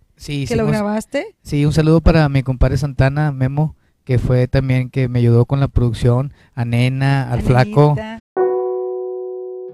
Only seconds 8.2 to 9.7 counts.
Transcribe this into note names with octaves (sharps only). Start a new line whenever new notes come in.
F#4 B4